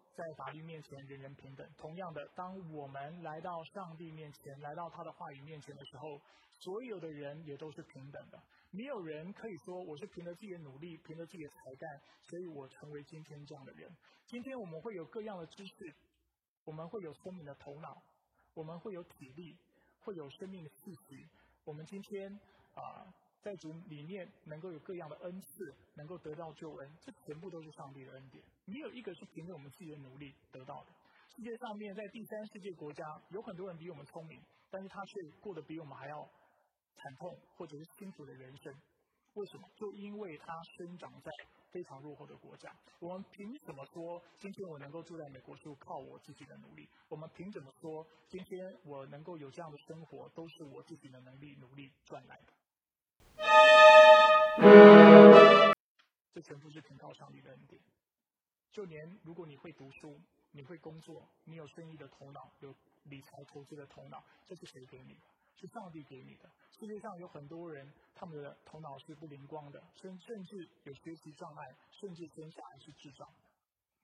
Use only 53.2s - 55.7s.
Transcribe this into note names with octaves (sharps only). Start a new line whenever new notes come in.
D#5 A5
E3 G3 G#3
D5 E5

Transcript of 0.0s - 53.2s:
在法律面前人人平等。同样的，当我们来到上帝面前，来到他的话语面前的时候，所有的人也都是平等的。没有人可以说我是凭着自己的努力，凭着自己的才干，所以我成为今天这样的人。今天我们会有各样的知识，我们会有聪明的头脑，我们会有体力，会有生命的气息。我们今天啊。在主里面能够有各样的恩赐，能够得到救恩，这全部都是上帝的恩典，没有一个是凭着我们自己的努力得到的。世界上面在第三世界国家，有很多人比我们聪明，但是他却过得比我们还要惨痛或者是辛苦的人生。为什么？就因为他生长在非常落后的国家。我们凭什么说今天我能够住在美国是靠我自己的努力？我们凭什么说今天我能够有这样的生活都是我自己的能力努力赚来的？